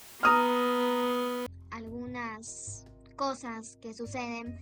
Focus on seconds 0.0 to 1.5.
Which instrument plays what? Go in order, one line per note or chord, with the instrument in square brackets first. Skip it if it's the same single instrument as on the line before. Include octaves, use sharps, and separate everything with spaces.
[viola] B3 [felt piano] A#5 D#6 F6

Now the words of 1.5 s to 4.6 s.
algunas cosas que suceden.